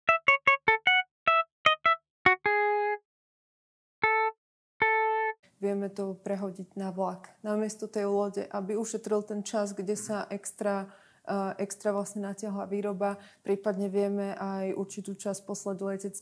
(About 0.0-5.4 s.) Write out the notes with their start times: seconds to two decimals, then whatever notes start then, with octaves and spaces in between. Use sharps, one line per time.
0.09 E5
0.28 C#5
0.47 C#5
0.68 A4
0.87 F#5
1.28 E5
1.66 D#5
1.86 E5
2.26 F#4
2.46 G#4
4.04 A4
4.82 A4